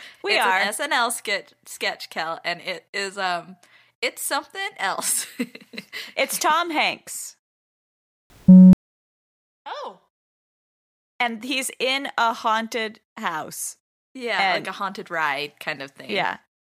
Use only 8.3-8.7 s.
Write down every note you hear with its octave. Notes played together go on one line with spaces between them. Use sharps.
F#3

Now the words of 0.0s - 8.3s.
We it's are. an SNL sketch sketch, Kel, and it is um it's something else. It's Tom Hanks.